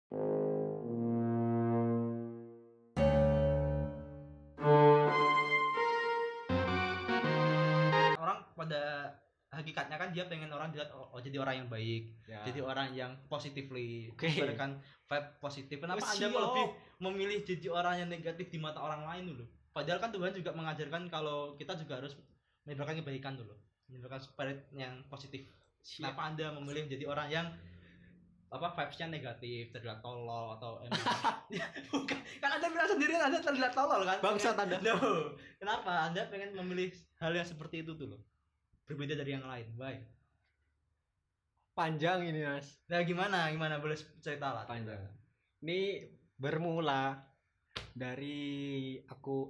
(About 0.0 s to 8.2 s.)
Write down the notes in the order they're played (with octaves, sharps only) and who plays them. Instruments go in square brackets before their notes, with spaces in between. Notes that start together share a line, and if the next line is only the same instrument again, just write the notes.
[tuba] G#1
A#2
[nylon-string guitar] D2 A3 C#5
[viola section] D3
C6
A#4
[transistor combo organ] F#2 C4
F#4 D6
A#3 F#4
D#3 C5
G#4 A#4 C5 A#5